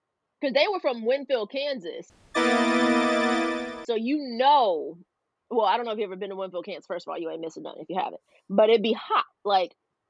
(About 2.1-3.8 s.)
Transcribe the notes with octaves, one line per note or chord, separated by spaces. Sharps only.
A#3 B3 E4 D#5 D6 A6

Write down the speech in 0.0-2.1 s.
because they were from Winfield, Kansas.